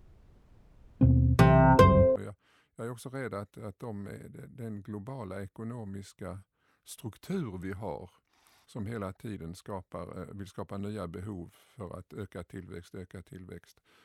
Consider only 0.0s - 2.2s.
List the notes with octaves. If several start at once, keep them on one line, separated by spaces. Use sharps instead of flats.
D#2 B2 C4
B1 C3 E3
G1 C#2 F#2 C5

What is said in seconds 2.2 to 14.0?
Och jag, jag är också rädd att, att de, eh, den globala ekonomiska struktur vi har som hela tiden skapar, eh, vill skapa nya behov för att öka tillväxt, öka tillväxt.